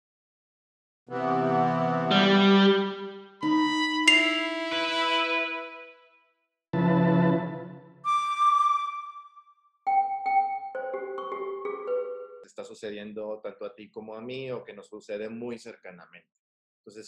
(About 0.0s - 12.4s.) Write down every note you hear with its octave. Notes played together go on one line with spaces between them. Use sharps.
C3 E3 B3
G3
D#4 B5
E4 C7 F7
B4
C#3 F3 E4 B4 A5
D6
G5
G5
C5
G4
C#6
G4
G#4
B4